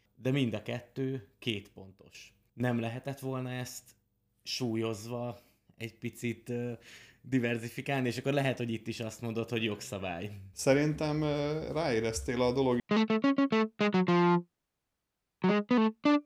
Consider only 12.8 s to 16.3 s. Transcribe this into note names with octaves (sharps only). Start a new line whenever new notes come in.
G#3
A3
A3
C#4
C#4
A3
G#3
F#3
F3
F#3
G#3
B3
A3
D4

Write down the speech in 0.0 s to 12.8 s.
de mind a kettő két pontos. Nem lehetett volna ezt súlyozva egy picit diversifikálni, és akkor lehet, hogy itt is azt mondod, hogy jogszabály. Szerintem ráéreztél a dolog